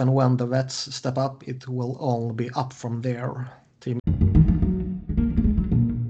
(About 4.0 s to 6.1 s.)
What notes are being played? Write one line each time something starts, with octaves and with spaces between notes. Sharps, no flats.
F2
F#2
D#3
F3
F#3
G#3
A#3
F#3
A#3
G#3
F#3
A#2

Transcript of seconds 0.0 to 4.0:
and when the vets step up, it will only be up from there. Team